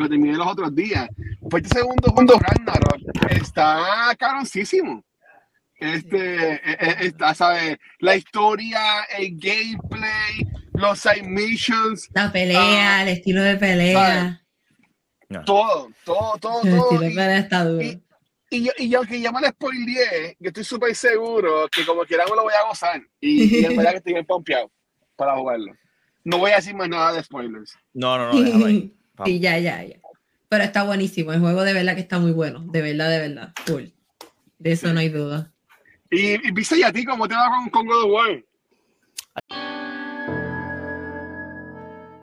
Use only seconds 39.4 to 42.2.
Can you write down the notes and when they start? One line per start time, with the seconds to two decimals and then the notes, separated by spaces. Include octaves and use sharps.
39.51 B3 C#4 D4 G4 C#6 G#6
40.28 F1
41.73 D#4 A4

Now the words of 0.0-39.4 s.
lo terminé los otros días. Pues este segundo juego, Ragnarok, está caroncísimo. Este, eh, eh, está, ¿sabes? La historia, el gameplay, los side missions, La pelea, el estilo de pelea. todo, todo, todo, El todo. estilo de Y- pelea está duro. y- Y yo, y yo que ya me lo spoileé, yo estoy súper seguro que como quiera me lo voy a gozar. Y, y en verdad que estoy bien pompeado para jugarlo. No voy a decir más nada de spoilers. No, no, no, déjalo ahí. Vamos. Sí, ya, ya, ya. Pero está buenísimo. El juego de verdad que está muy bueno. De verdad, de verdad. De eso no hay duda. Y, y viste, ¿y a ti cómo te va con, con God of War? Ha